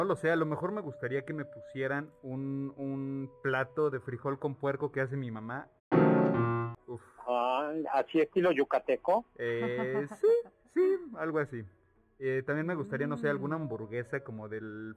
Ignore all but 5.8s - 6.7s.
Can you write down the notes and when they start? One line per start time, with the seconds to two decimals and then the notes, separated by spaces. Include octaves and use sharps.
5.92 C3 D#3 F3 F#3 A3 C#4
6.34 A#2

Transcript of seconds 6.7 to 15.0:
Uf. Ah, ¿Así estilo yucateco? Eh, sí, sí, algo así. Eh, también me gustaría, no sé, alguna Mm. hamburguesa como del